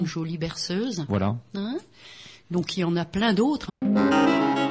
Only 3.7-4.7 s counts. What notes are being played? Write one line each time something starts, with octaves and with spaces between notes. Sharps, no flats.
G#3 C4
G2 C#4 C5
D#3
E4
C#3
C#4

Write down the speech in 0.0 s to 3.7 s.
une jolie berceuse. Voilà. Hein donc il y en a plein d'autres.